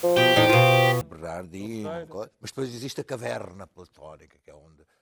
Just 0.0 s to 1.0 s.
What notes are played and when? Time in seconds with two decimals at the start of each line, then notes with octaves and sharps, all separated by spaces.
0.03 F3
0.17 B2 G4
0.36 E2 A2 D#4 C5
0.49 B2 F4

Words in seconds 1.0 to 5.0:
o Bernardino, Terceiro. mas depois existe a caverna platónica, que é onde,